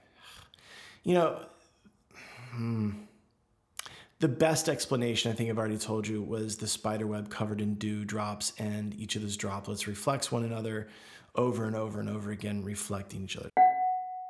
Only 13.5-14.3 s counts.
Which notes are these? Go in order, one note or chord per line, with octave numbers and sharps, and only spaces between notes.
F#5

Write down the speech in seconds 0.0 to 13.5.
you know, hmm the best explanation, I think I've already told you, was the spider web covered in dew drops, and each of those droplets reflects one another over and over and over again, reflecting each other.